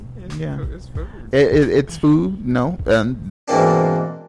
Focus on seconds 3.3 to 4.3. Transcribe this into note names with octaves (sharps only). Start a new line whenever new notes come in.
G#2 B2 E3 A#3 C4 D4